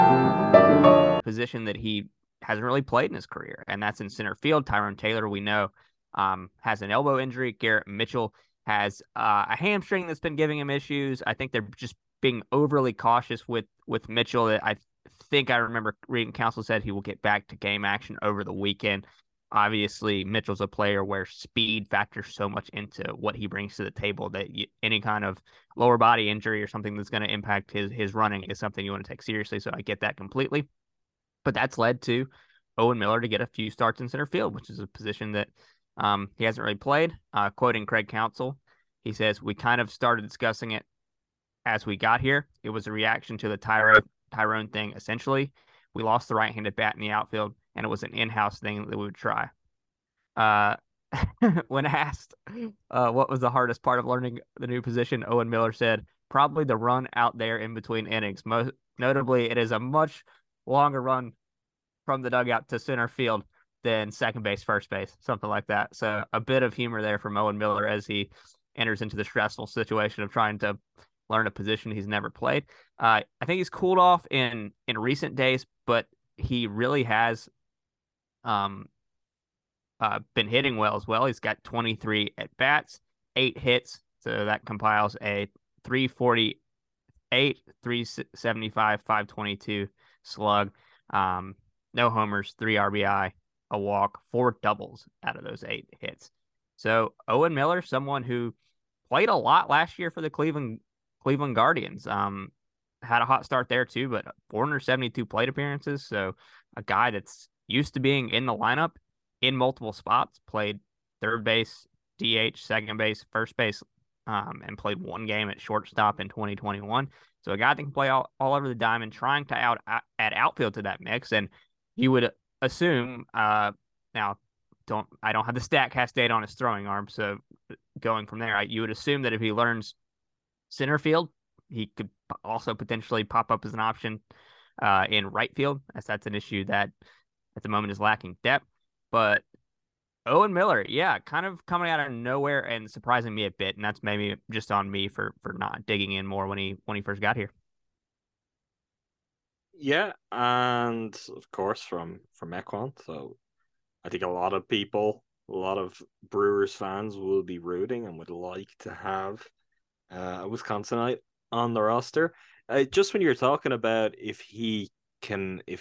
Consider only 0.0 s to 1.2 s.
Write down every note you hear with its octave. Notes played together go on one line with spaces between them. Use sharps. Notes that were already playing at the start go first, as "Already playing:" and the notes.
Already playing: C2 F3 G5 A5
C3
G#1
G#1
F#2 D5 E5
D3
F3 C#5 D#5